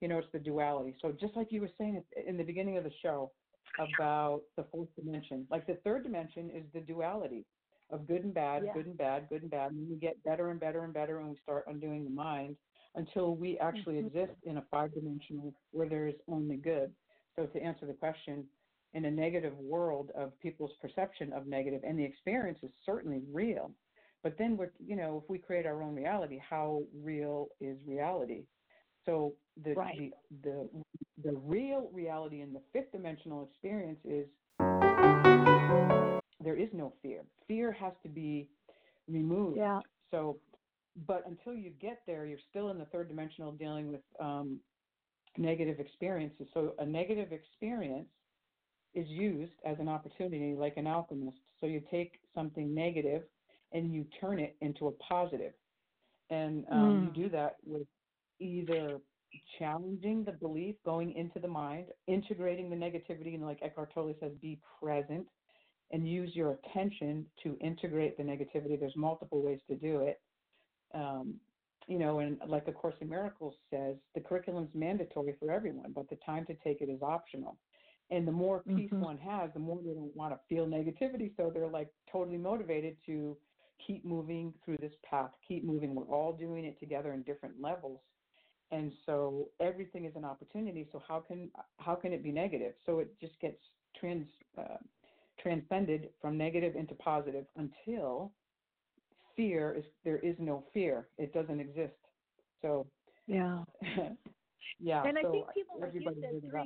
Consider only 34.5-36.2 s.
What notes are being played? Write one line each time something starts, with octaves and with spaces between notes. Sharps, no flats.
F#2
A3 G4
F#4
D3 G4
B3 F#4
D3 B4
F#3 C5
A3 C#5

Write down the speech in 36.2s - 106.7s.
there is no fear. Fear has to be removed. Yeah. So, but until you get there, you're still in the third dimensional dealing with um, negative experiences. So a negative experience is used as an opportunity, like an alchemist. So you take something negative and you turn it into a positive, and um, Mm. you do that with either challenging the belief, going into the mind, integrating the negativity, and like Eckhart Tolle says, be present and use your attention to integrate the negativity. There's multiple ways to do it. Um, you know, and like A Course in Miracles says, the curriculum's mandatory for everyone, but the time to take it is optional. And the more peace Mhm. one has, the more they don't want to feel negativity. So they're like totally motivated to keep moving through this path, keep moving. We're all doing it together in different levels. And so everything is an opportunity. So how can how can it be negative? So it just gets trans uh, transcended from negative into positive until fear is there is no fear. It doesn't exist. So Yeah. yeah. and I think people, like you said, brings it up.